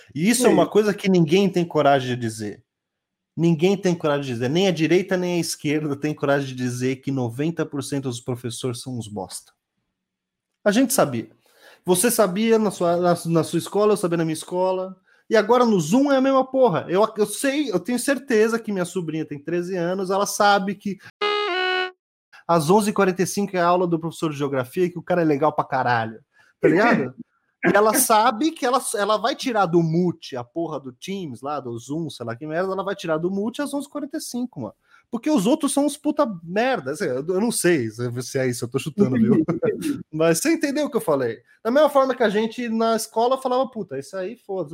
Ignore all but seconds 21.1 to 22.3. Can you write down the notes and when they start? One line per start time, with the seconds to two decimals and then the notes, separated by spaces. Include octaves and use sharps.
21.21 G#4
21.48 F4
21.54 F#4